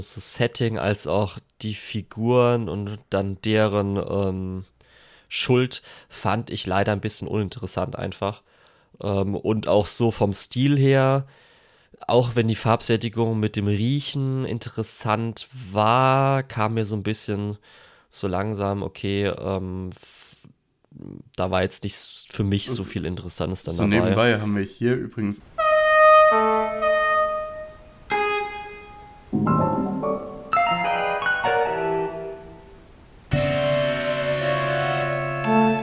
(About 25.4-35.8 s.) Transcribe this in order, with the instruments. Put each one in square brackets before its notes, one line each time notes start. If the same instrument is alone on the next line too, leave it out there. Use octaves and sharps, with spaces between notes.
[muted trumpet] D#5
A3
D#5
[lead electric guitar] G#4
[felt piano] D2 G#2 C3
D#1 G#1 F#3 B5 C6 E6
C5 C#5 A5
G3 C4
F#5
A4 C#5 D5 C#6 D6
[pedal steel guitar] F5 E6
F3 F5 A#5
G#4 B4 D5 D#5 G5
C#6 F#6
A#4 C#5 D5 F#5 A#5
E3 G4 E5 A5
[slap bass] C#3 B3 C4 [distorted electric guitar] F#4 C5 [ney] D5 [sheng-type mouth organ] E5
[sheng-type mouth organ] F4 C#5 E5
[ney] A3 [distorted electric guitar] A5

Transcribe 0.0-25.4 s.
das Setting als auch die Figuren und dann deren ähm, Schuld fand ich leider ein bisschen uninteressant einfach. Ähm, und auch so vom Stil her, auch wenn die Farbsättigung mit dem Riechen interessant war, kam mir so ein bisschen so langsam, okay, ähm, da war jetzt nicht für mich so viel Interessantes dann so dabei. Nebenbei haben wir hier übrigens